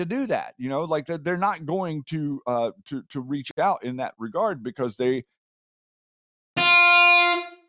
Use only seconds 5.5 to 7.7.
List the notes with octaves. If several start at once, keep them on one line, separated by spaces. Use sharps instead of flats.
F4